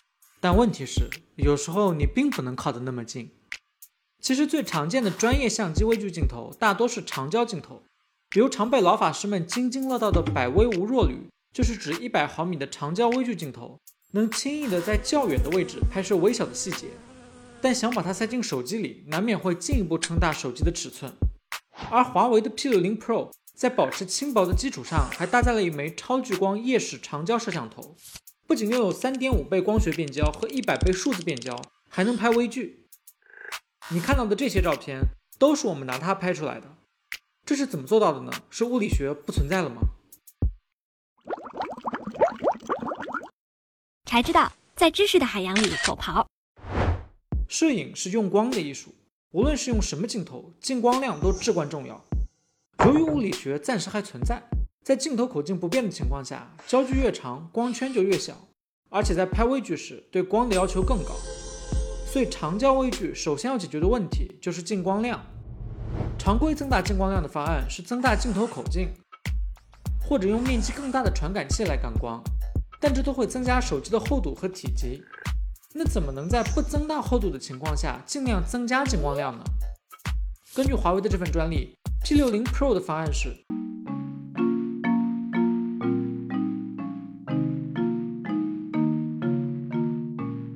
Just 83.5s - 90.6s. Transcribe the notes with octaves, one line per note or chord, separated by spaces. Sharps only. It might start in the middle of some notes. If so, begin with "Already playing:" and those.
Already playing: G3 A#3 D#4
C#3 G#3 C#4
F3 A#3 C#4 F4
F3 A#3 C#4
F3 A#3 F4
A#2 G3 C4 F4
G3 C4 D#4
F3 G#3 C#4
C3 D#3 G#3 C4 D#4
F3 A#3 F4
F3 G#3 D#4
D#3 A#3 D#4
C#3 F3 A#3 F4
D#3 A#3 F4
A#2 G#3 C#4